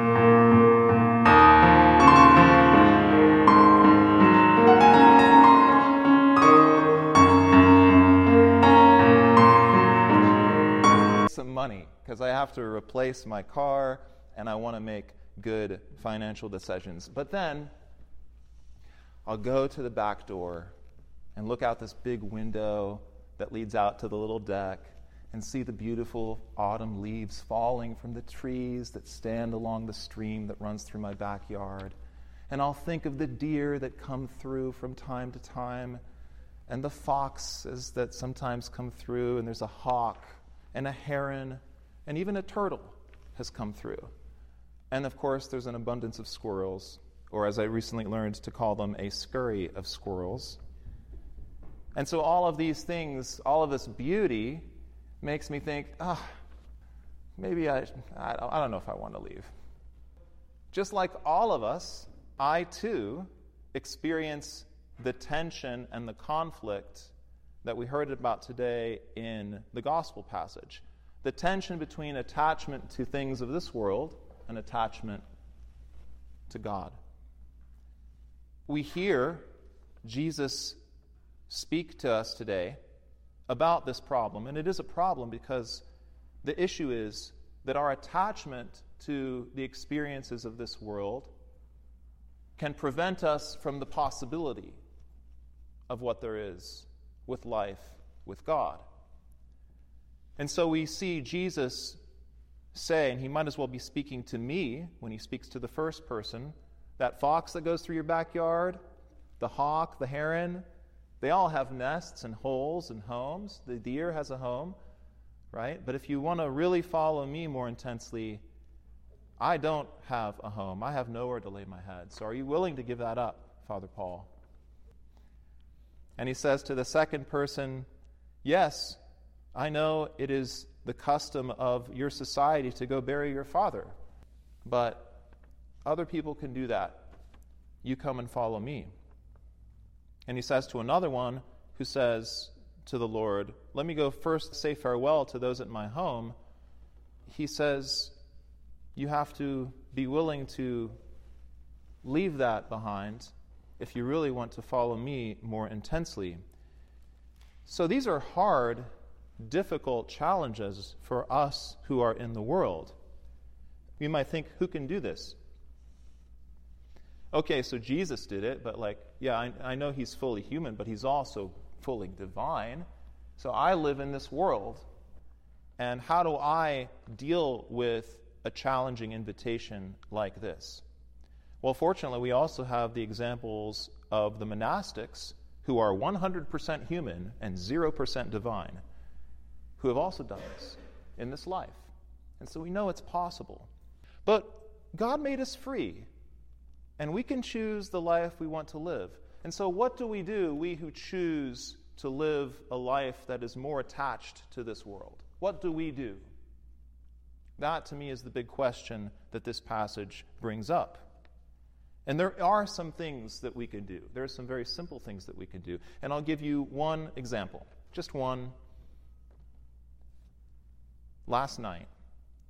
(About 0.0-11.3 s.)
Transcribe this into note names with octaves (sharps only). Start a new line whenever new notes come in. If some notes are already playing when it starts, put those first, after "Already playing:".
Already playing: A#2
A#2
A#2
A#2
D#2 D#6
F3
C#3 C#6
C6
C#6
F3
G#2
D#3
G#2 C6
G#2
F#3
A#3
F#5
G#5
C#4 A#5
A#5
C#4
C6
C#4
C#4
D#6
D#3 C#6
D#3
F#2 C#6
F#2
F#2
A#3
C#4 A#5
A#2
A#2 C6
F#3
G#2
D#3
G#2 C#6